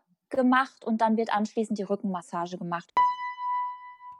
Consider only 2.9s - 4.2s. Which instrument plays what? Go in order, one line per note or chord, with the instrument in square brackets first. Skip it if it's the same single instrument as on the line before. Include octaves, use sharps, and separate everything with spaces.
[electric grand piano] B5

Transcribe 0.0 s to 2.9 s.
abgemacht und dann wird anschließend die Rückenmassage gemacht.